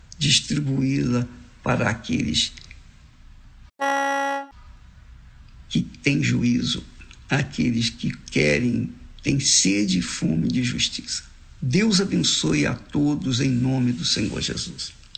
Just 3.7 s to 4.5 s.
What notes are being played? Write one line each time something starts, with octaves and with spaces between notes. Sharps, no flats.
C#4